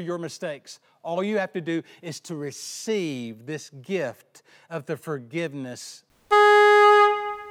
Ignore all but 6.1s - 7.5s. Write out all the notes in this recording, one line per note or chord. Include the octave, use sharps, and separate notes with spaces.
G#4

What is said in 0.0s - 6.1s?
your mistakes. All you have to do is to receive this gift of the forgiveness